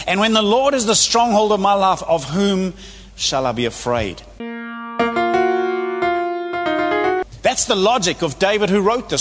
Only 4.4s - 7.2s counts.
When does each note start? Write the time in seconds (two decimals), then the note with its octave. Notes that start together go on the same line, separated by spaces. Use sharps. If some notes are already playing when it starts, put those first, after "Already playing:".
Already playing: A#3
4.99 A#3
5.16 F4
5.34 F#4
6.02 F4
6.53 F4
6.66 D#4
6.79 F4
6.91 G#4
7.04 F#4